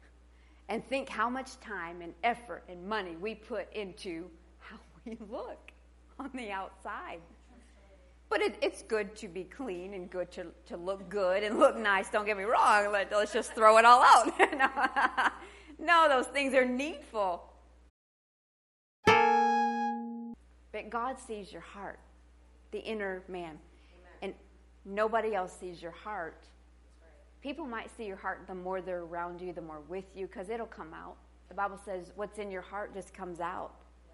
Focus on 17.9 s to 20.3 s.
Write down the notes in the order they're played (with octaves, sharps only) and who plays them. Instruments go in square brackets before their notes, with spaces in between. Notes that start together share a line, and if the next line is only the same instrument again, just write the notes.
[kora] A#3 A4 [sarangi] G#5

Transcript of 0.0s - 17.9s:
And think how much time and effort and money we put into how we look on the outside. But it, it's good to be clean and good to, to look good and look nice. Don't get me wrong. Let, us just throw it all out. no, no, those things are needful.